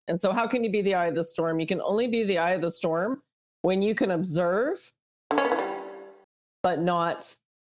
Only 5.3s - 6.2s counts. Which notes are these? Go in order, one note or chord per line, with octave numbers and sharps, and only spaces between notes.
D3
C#4
B3
E3
G3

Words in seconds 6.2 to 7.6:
but not